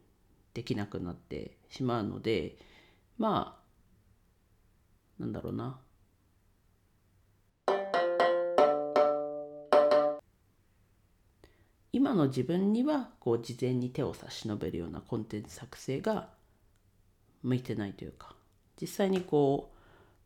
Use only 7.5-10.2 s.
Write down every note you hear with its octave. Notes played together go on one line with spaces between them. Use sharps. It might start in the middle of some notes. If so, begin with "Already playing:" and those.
G3
F3
F3
D3
D3
D3
D3